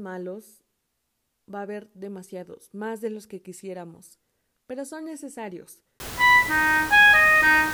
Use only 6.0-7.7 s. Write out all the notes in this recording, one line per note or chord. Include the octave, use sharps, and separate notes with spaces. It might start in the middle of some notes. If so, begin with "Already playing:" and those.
B5
D#4
G#5
D#5
D#4